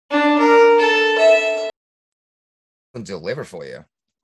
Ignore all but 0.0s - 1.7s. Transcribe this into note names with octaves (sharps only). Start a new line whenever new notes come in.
D4
A#4
A4
E5